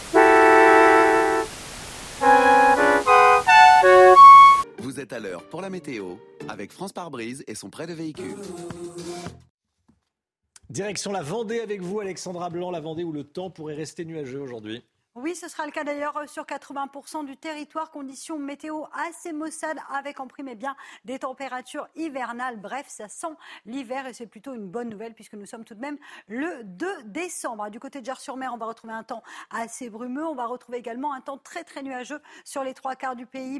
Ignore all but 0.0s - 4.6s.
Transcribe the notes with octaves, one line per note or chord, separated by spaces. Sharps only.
E4 F#4 G4 A4
C4 C#4 B4 G#5
C#4 D4 F4 G#4 B4
G#4 B4 F#5 G5 C6 D#6
F#5 A5
F#4 C#5
C#6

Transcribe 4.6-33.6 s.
vous êtes à l'heure pour la météo avec France par brise et son prêt de véhicule. Direction la Vendée avec vous, Alexandra Blanc, la Vendée où le temps pourrait rester nuageux aujourd'hui. Oui, ce sera le cas d'ailleurs euh, sur 80% du territoire. Conditions météo assez maussades avec en prime eh bien, des températures hivernales. Bref, ça sent l'hiver et c'est plutôt une bonne nouvelle puisque nous sommes tout de même le 2 décembre. Du côté de Gers-sur-Mer, on va retrouver un temps assez brumeux. On va retrouver également un temps très très nuageux sur les trois quarts du pays.